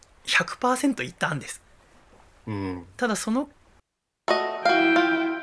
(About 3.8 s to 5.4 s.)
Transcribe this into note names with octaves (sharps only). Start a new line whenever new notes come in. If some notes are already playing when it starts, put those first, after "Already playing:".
A3 F#4 D#5
E4 F#4 F5 G5
F4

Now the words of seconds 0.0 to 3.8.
100%いたんです うん。うん。ただその